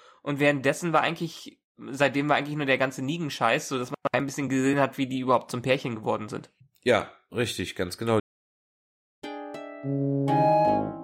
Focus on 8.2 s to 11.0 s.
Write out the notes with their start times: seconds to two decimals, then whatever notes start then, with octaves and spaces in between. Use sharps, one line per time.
9.23 D4 G#4 G5
9.54 E5
9.85 C#3
10.28 D#3 E3 G3 G#5
10.65 G#1 C4 C#4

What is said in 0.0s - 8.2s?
Und währenddessen war eigentlich, seitdem war eigentlich nur der ganze Nigen-Scheiß, so dass man ein bisschen gesehen hat, wie die überhaupt zum Pärchen geworden sind. Ja, richtig, ganz genau.